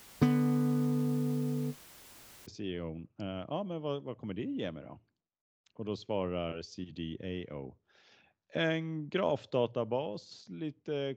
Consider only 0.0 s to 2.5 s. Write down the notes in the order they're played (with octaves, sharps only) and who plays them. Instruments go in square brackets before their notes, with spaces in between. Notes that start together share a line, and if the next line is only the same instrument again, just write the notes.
[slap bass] D3 B3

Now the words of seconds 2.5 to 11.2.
CEO, eh, ja men vad, vad kommer det ge mig då? Och då svarar CDAO, en grafdatabas, lite